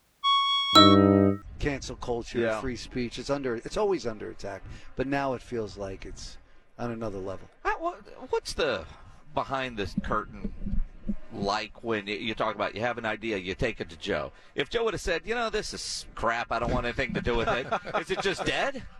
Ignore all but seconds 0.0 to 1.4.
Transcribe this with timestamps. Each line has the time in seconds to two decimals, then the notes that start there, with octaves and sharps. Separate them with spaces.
0.23 C#6
0.75 G2 D#4 E6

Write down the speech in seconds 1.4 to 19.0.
cancel culture, Yeah. free speech. It's under. It's always under attack, but now it feels like it's on another level. What- What's the behind the curtain like when you- you talk about you have an idea, you take it to Joe? If Joe would have said, you know, this is crap, I don't want anything to do with it, is it just dead?